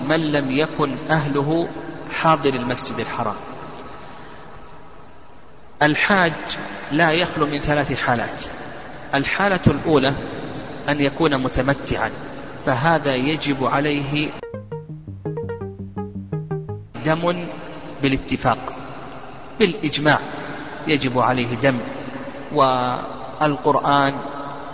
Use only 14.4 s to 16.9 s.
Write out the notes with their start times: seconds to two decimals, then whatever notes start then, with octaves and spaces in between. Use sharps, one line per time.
14.43 A#4
14.53 G#2 C5
14.72 D#3 A#4
14.89 D#3
15.08 G2
15.25 D#3 G#4
15.37 A#4
15.43 G2
15.49 A#4
15.61 G2 G4
15.79 G2
15.96 G2 G#4
16.15 G2
16.32 D#3 G#4
16.51 D#3 G4
16.68 G#2 G#4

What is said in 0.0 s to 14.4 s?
من لم يكن أهله حاضر المسجد الحرام. الحاج لا يخلو من ثلاث حالات. الحالة الأولى أن يكون متمتعا فهذا يجب عليه